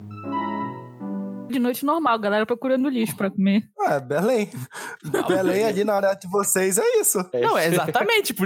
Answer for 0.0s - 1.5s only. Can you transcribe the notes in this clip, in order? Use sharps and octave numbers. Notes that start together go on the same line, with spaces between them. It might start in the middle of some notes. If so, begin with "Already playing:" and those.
Already playing: G#2
E6
F3 G#3 C#4 E4
B5
A#5
B2
G3 B3 D4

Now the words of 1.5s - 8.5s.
de noite normal, galera procurando lixo pra comer. Ah, Belém. Belém ali na área de vocês é isso. Não, é exatamente, por